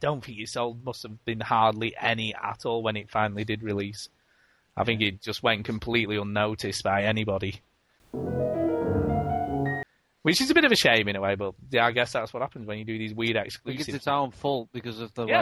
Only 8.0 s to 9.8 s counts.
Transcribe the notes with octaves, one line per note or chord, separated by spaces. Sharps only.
F1
B4
D#5
E4
A#4
G1
D2
F5
F#5
C#3
A#6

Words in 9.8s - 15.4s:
Which is a bit of a shame in a way, but yeah, I guess that's what happens when you do these weird I think it's exclusives. its own fault because of the Yeah.